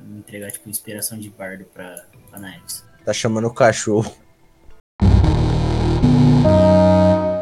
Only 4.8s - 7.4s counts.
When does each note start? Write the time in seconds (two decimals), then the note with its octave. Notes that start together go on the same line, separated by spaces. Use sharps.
5.02 B1 E2 G2
5.23 D#1 D#3
6.02 A#1 D3 B3
6.45 F#2 D#4